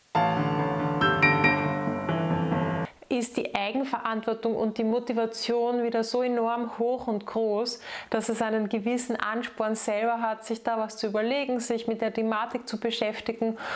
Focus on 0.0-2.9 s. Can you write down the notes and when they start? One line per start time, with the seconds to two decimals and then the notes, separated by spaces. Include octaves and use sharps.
0.15 A1 F5 A5
0.37 D3
0.59 A1
0.79 D3
1.01 G2 E6 G6
1.22 D3 A#6 D7
1.44 G1 A#6 D7
1.66 G1
1.87 G1
2.09 E3
2.30 F2
2.52 G1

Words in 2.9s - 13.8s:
ist die Eigenverantwortung und die Motivation wieder so enorm hoch und groß, dass es einen gewissen Ansporn selber hat, sich da was zu überlegen, sich mit der Thematik zu beschäftigen